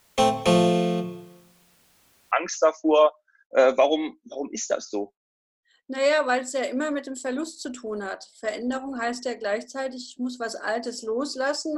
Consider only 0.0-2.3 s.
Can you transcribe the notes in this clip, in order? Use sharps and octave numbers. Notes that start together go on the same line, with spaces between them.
A3 C4
F3 A3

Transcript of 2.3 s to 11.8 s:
Angst davor. Äh, warum, warum ist das so? Naja, weil es ja immer mit dem Verlust zu tun hat. Veränderung heißt ja gleichzeitig, ich muss was Altes loslassen